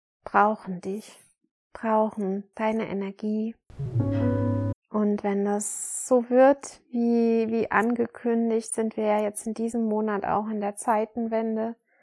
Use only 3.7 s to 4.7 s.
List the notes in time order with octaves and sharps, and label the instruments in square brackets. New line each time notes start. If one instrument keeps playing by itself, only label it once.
[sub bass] C#3
B2
A2
[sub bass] G#2 [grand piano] C#4
[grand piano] B3